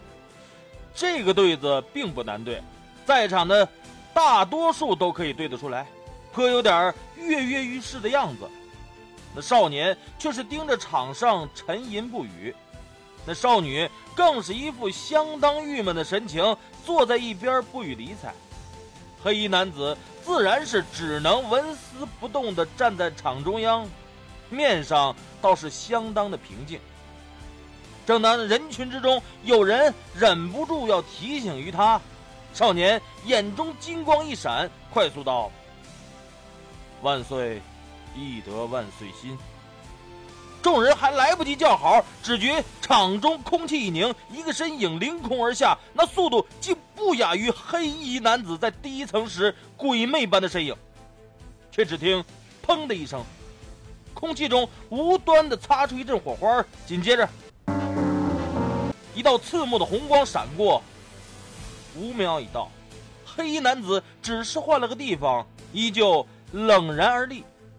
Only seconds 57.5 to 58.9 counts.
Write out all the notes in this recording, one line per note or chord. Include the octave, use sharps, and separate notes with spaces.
G2 C#4
D3 F#3 C4
E2
B2 F#3 A#3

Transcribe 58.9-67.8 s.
一道刺目的红光闪过。五秒已到，黑衣男子只是换了个地方，依旧冷然而立。